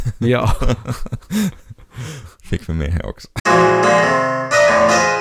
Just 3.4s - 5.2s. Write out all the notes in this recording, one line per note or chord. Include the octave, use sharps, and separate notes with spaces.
A#1 E3 F3 G#3 F#4
D3 G#3 A#3
C3 D#3
D4 B4 D#5 E5 A#5
E2 A2 D3
F4 G#4 B4 C5 D#5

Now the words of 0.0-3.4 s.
Ja. Fick med här också.